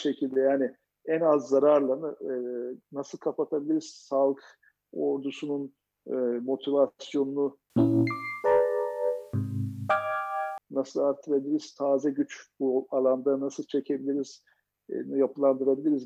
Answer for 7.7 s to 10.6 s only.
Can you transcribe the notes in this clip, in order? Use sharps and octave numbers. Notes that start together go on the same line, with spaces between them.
A#2 C#4 E4
D6 C7
G#4 B4 D5 A5 A#5
G#2 C3
D#5 G5 D6 F6 G#6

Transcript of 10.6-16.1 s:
nasıl artırabiliriz? Taze güç bu alanda nasıl çekebiliriz? E, yapılandırabiliriz